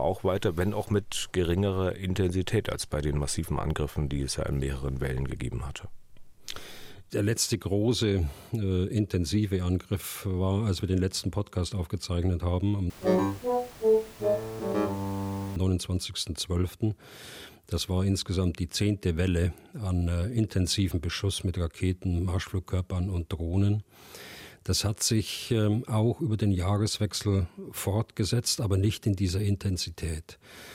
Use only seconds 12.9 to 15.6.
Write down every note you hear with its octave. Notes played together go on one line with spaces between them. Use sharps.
G#2 F#3
G2
B3
A3
A2 G#3
A2 G3
G#2
G2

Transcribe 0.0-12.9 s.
auch weiter, wenn auch mit geringerer Intensität als bei den massiven Angriffen, die es ja in mehreren Wellen gegeben hatte. Der letzte große äh, intensive Angriff war, als wir den letzten Podcast aufgezeichnet haben, am